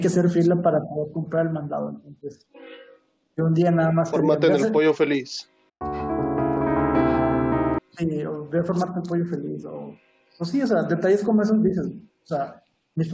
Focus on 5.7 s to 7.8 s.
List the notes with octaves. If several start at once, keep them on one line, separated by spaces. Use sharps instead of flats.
D2 F#4
D2
E4
C#3
C#3 E4
C#3 E4
D#4
D2
C3 E4
C3
C3
C3 D#4